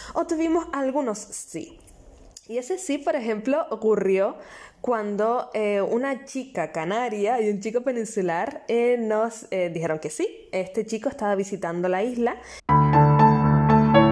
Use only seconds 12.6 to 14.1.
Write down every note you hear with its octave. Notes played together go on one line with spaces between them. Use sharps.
D2 B5
D3 A5
A3 A5
D2
A3 A5
A2 C#5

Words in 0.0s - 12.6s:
obtuvimos algunos sí. Y ese sí, por ejemplo, ocurrió cuando eh, una chica canaria y un chico peninsular eh, nos eh, dijeron que sí. Este chico estaba visitando la isla,